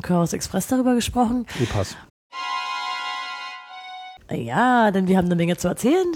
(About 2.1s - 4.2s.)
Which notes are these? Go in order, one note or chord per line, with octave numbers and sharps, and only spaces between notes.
F#5 G#5 B5 C6 F6
F#5